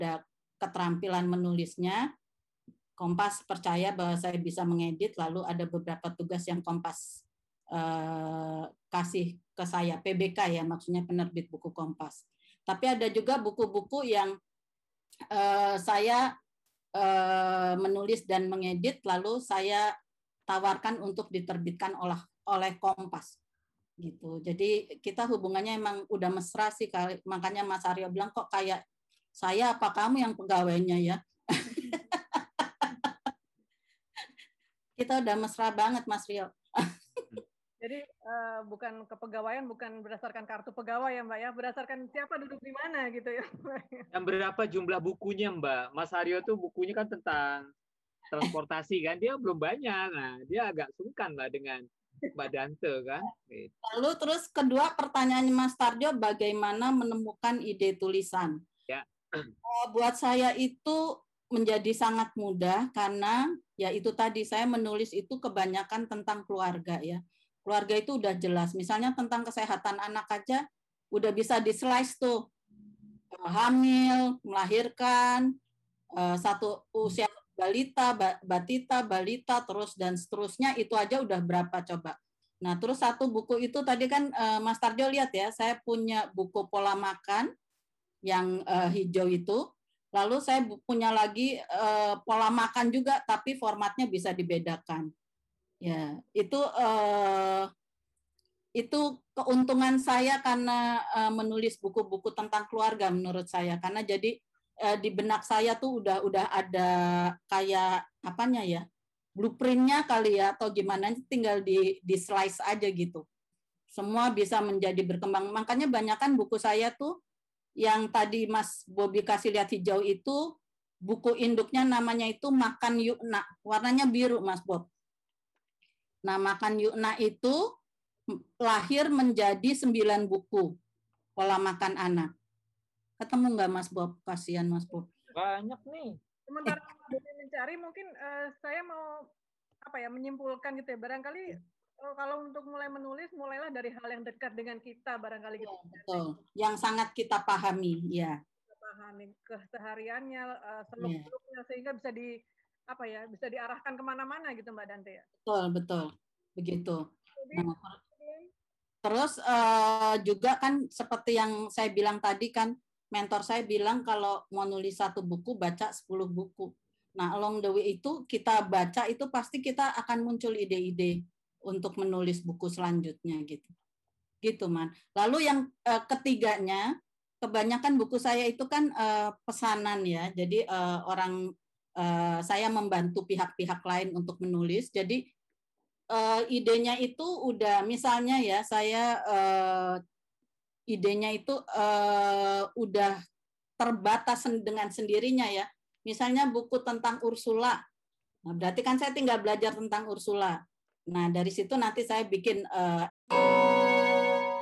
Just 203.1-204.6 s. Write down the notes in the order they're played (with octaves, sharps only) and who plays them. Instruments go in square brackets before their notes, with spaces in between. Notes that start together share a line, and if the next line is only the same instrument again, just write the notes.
[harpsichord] B1 C3 [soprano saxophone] B3 [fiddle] C#5 [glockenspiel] A#5 B5